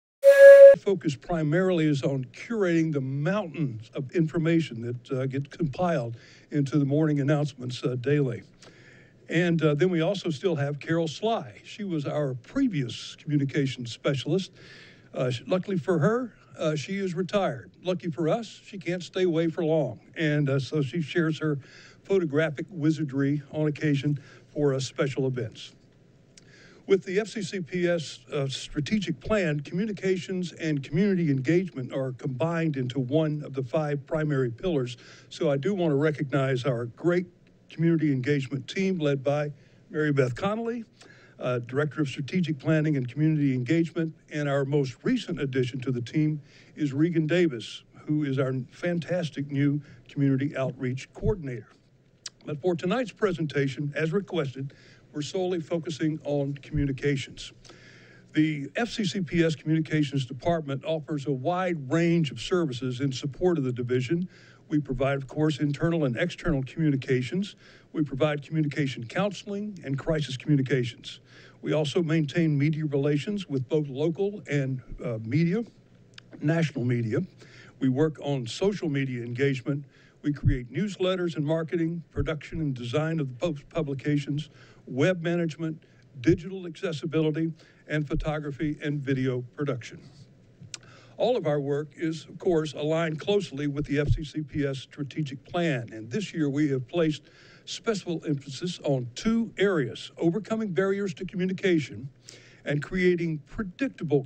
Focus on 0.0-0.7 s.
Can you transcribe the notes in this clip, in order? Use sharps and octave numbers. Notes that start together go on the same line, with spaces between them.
C#5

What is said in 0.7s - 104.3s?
focus primarily is on curating the mountains of information that uh, get compiled into the morning announcements uh, daily. And uh, then we also still have Carol Sly. She was our previous communications specialist. Uh, luckily for her, uh, she is retired. Lucky for us, she can't stay away for long. And uh, so she shares her photographic wizardry on occasion for uh, special events. With the FCCPS uh, strategic plan, communications and community engagement are combined into one of the five primary pillars. So I do want to recognize our great community engagement team led by Mary Beth Connolly, uh, Director of Strategic Planning and Community Engagement. And our most recent addition to the team is Regan Davis, who is our fantastic new Community Outreach Coordinator. But for tonight's presentation, as requested, we're solely focusing on communications. The FCCPS Communications Department offers a wide range of services in support of the division. We provide, of course, internal and external communications. We provide communication counseling and crisis communications. We also maintain media relations with both local and uh, media, national media. We work on social media engagement. We create newsletters and marketing, production and design of the publications, web management, digital accessibility, and photography and video production. All of our work is, of course, aligned closely with the FCCPS strategic plan, and this year we have placed special emphasis on two areas overcoming barriers to communication and creating predictable